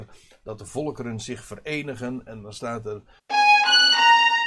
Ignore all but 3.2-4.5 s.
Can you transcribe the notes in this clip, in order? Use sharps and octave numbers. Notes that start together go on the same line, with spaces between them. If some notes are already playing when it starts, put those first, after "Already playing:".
G#5
F#6
A#5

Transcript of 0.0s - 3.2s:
er dat de volkeren zich verenigen. En dan staat er,